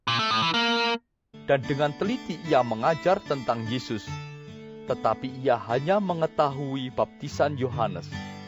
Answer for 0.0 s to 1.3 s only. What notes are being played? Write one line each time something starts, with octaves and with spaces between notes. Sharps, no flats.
A#2
A3
A2
E3
A#3